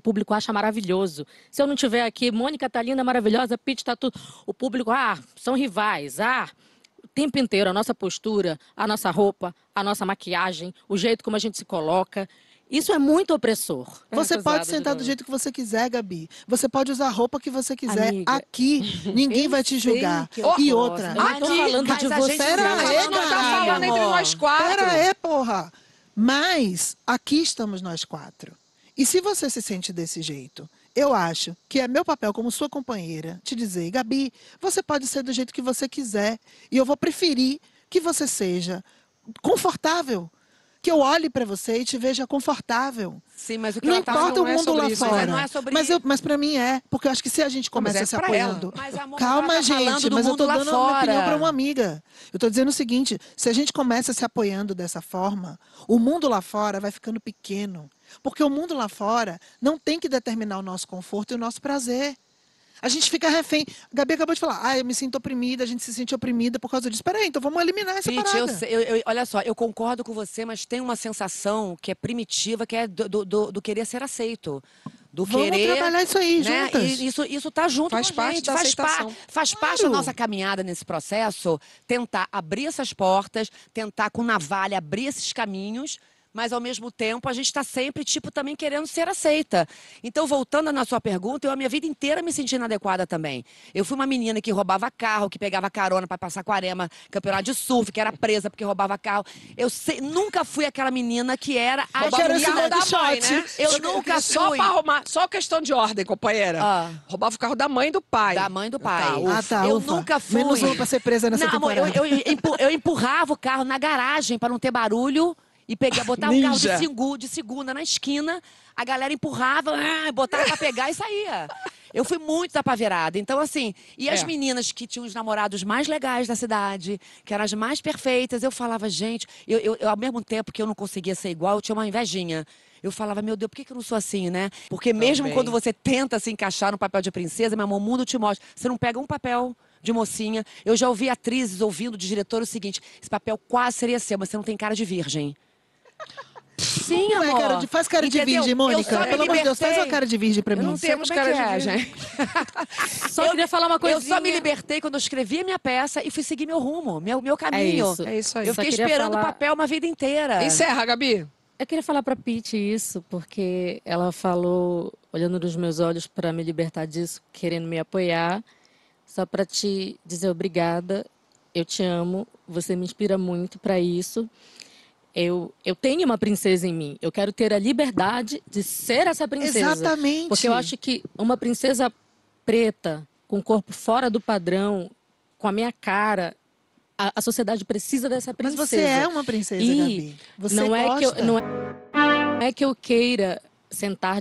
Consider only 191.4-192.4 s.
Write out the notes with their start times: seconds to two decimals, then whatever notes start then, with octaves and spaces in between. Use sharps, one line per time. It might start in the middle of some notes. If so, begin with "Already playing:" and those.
Already playing: G2 D3 G#3 B3
191.94 G#2 F3 B3 D4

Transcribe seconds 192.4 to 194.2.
é que eu queira sentar